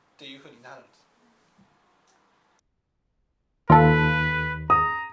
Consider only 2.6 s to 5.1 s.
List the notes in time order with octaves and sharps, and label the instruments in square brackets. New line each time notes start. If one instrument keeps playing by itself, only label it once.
[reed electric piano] D#2 [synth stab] F4 A4 [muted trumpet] B4
[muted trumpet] A#5 [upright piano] D#6